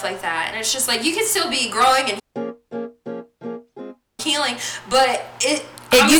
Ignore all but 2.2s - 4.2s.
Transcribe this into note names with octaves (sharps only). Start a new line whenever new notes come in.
F3 A#3 C#4 G#4
F3 A#3 C#4 G#4
F3 A#3 C#4 G#4
F3 A#3 C#4 G#4
G#3 C4 F4 G#4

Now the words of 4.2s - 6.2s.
healing but it And I'm you